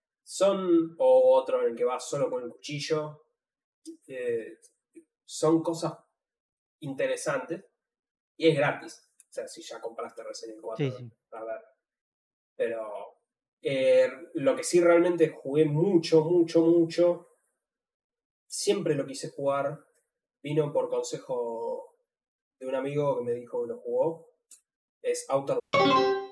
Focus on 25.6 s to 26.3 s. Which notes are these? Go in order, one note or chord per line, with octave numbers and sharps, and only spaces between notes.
C#5
G4
C#4
C5
G4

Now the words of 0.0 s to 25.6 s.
son o otro en el que vas solo con el cuchillo eh, son cosas interesantes y es gratis. O sea, si ya compraste Resident Evil 4, Sí, sí. a ver. Pero eh, lo que sí realmente jugué mucho, mucho, mucho, siempre lo quise jugar, vino por consejo de un amigo que me dijo que lo jugó, es Outer